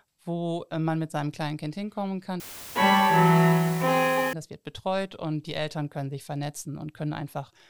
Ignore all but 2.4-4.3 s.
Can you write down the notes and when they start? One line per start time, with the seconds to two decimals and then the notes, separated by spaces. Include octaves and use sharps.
2.76 G3 C#5 A5 B5
3.12 E3 F#3
3.81 C4 G#4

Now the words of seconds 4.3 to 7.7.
Das wird betreut und die Eltern können sich vernetzen und können einfach